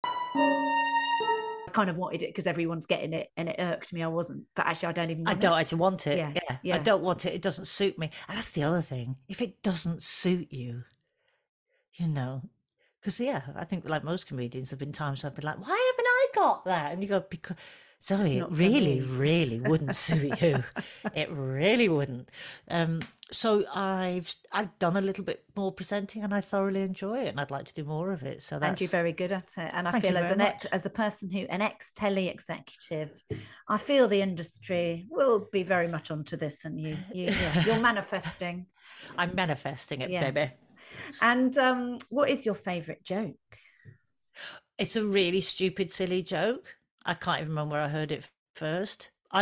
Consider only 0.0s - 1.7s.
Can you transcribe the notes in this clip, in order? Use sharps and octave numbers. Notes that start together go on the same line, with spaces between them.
B5
C#4 D5 A#5
A4